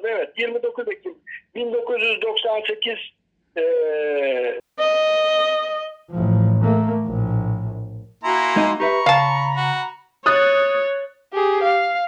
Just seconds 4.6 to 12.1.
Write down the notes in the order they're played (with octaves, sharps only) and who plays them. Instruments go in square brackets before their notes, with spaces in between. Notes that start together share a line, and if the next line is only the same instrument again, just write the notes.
[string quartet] D#5
[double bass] A1 F3
A3 A#3
A#1 A2
[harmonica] A#3 E4 A#5 [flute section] F#4 G#5 C6
[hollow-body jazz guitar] G#3 D#4 D#5
[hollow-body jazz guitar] G4 B4 E5 [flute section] A#5 B5 [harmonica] C#6
[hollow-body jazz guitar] C#3 [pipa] F5 A5
[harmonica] F#4
[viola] C#5 [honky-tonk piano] D#6 F#6 A6
[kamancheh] G4 G#4
F5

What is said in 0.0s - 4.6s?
Evet 29 Ekim 1998 e,